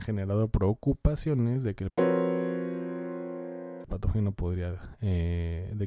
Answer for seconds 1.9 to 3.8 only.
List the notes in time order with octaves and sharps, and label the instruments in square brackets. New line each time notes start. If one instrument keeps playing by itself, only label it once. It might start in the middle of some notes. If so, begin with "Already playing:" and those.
[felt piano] F3 C4 F#4 A#4 B4 C#5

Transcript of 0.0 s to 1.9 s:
generado preocupaciones de que el